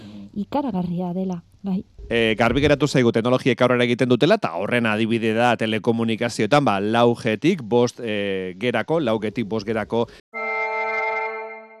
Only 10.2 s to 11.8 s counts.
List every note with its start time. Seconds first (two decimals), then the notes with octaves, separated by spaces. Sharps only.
10.34 A3 D#5 G5 E6 C7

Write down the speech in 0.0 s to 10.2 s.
ikaragarria dela, bai. E, garbi geratu zaigu teknologiek aurrera egiten dutela, eta horren adibide da telekomunikazioetan, ba, laugetik, bost e, gerako, laugetik, bost gerako